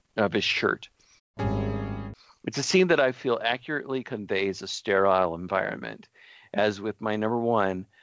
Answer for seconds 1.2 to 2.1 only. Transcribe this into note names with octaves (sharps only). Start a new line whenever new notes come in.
G#1 G3 C#4 G#4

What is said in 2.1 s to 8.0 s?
It's a scene that I feel accurately conveys a sterile environment. As with my number one,